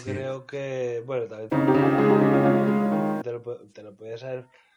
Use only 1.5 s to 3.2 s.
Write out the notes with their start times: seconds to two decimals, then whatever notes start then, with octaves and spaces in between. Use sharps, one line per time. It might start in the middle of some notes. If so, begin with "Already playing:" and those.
1.51 C#3 C4 D#4
1.67 D#4 G4
1.74 C#3
1.83 F4 G#4
1.98 G#3 F4 G#4
2.09 D#4 G4
2.21 C#3
2.33 C#4 F4
2.45 G#3 C#4 F4
2.68 G#3
2.92 D#3